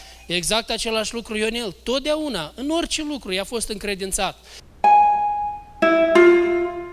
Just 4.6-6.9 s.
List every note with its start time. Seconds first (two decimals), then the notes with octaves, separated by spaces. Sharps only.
4.84 G#5
5.82 E4
6.15 F4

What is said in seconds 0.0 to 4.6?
Exact același lucru Ionel. Totdeauna, în orice lucru, i-a fost încredințat.